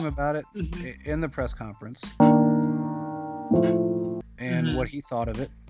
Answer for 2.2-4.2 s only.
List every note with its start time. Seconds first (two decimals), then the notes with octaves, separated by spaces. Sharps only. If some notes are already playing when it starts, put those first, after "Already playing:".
Already playing: D#3 A#3 D4
3.51 A2 F3 A3